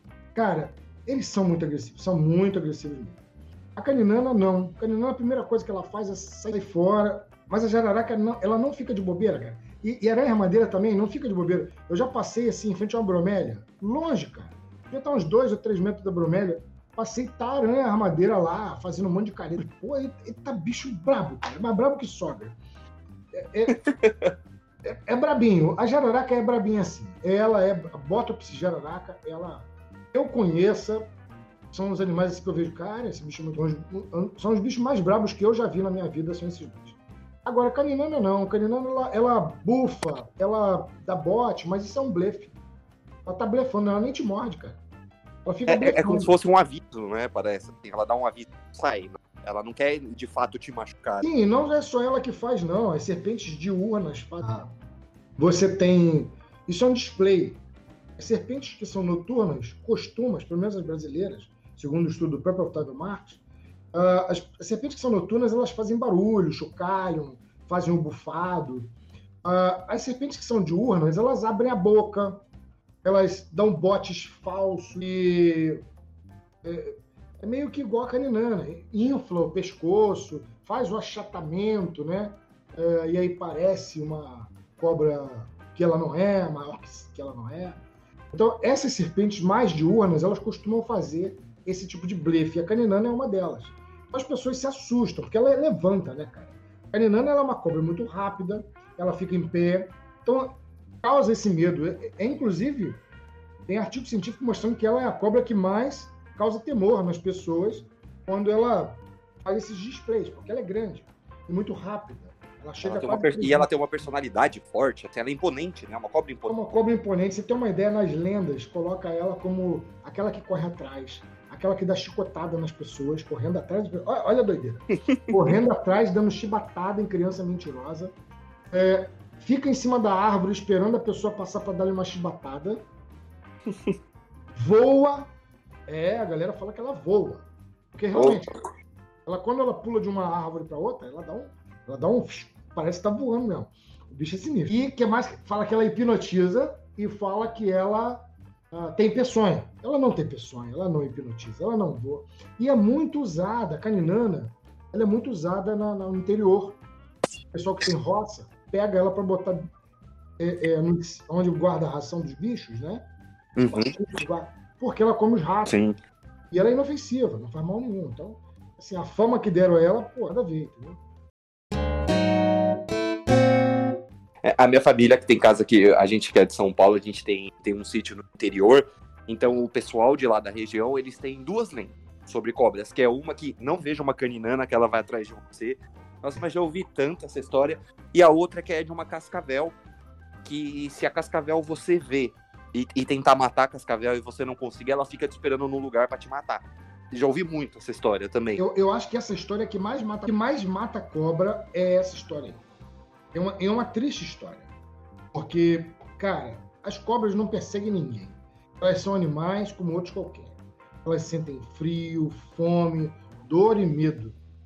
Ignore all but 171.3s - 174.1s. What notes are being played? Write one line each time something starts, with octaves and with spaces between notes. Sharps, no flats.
D2 G#3
G#2 F#3 D#4 F#4
A3 E4
A#2 C4 F#4 F#5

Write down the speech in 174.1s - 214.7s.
É, a minha família, que tem casa aqui, a gente que é de São Paulo, a gente tem, tem um sítio no interior. Então, o pessoal de lá da região, eles têm duas lendas sobre cobras, que é uma que não veja uma caninana, que ela vai atrás de você. Nossa, mas já ouvi tanto essa história. E a outra que é de uma cascavel, que se a cascavel você vê e, e, tentar matar a cascavel e você não conseguir, ela fica te esperando no lugar para te matar. Já ouvi muito essa história também. Eu, eu acho que essa história que mais mata, que mais mata cobra é essa história. É uma, é uma triste história. Porque, cara, as cobras não perseguem ninguém. Elas são animais como outros qualquer. Elas sentem frio, fome, dor e medo.